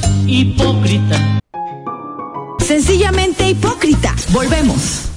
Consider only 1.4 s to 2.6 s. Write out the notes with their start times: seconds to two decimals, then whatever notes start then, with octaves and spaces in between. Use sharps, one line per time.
1.54 F3 G#5
1.70 C#3
1.86 B3 D6
2.02 D4
2.18 B3 C#6
2.34 C#3 B5